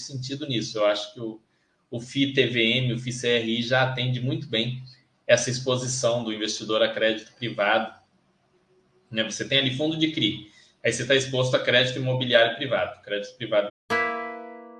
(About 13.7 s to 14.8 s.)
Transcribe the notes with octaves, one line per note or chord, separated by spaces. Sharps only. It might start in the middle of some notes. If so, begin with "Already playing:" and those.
A#3 E4 B4